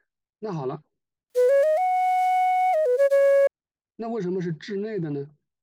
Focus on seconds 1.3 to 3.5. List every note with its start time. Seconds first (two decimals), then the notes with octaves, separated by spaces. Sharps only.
1.36 B4
1.49 C#5
1.63 D#5
1.77 F#5
2.74 D#5
2.86 B4
2.98 C#5
3.10 C#5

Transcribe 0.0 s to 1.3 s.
那好了，